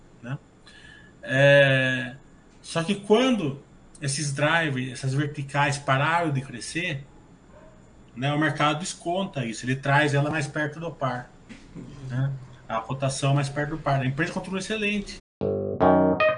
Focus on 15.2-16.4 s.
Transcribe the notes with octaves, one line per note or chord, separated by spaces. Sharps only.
G1
F#2 D#3
D#5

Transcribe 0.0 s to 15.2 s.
né? É... Só que quando esses drivers, essas verticais pararam de crescer, né, o mercado desconta isso, ele traz ela mais perto do par. Né? a cotação mais perto do par. A empresa continua excelente.